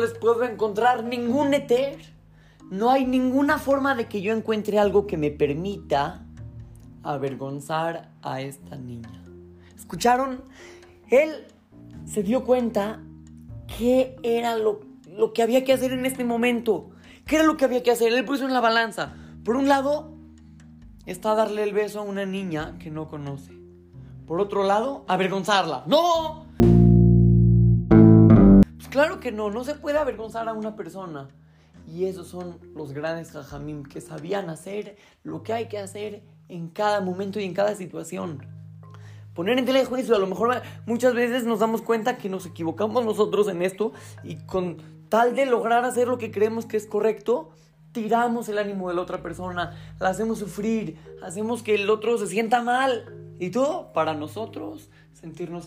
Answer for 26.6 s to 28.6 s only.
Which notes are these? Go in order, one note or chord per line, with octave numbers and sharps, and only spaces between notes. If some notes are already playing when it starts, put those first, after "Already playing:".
Already playing: A#1 A#2
A1 A2
A2
G1 G2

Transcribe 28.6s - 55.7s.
Pues claro que no, no se puede avergonzar a una persona. Y esos son los grandes jajamim que sabían hacer lo que hay que hacer en cada momento y en cada situación. Poner en tela de juicio, a lo mejor muchas veces nos damos cuenta que nos equivocamos nosotros en esto y con tal de lograr hacer lo que creemos que es correcto, tiramos el ánimo de la otra persona, la hacemos sufrir, hacemos que el otro se sienta mal. Y todo para nosotros sentirnos